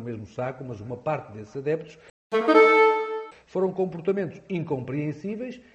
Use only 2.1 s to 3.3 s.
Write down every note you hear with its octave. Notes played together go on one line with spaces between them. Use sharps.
A3
A#3
D#4
A4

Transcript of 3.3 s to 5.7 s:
foram comportamentos incompreensíveis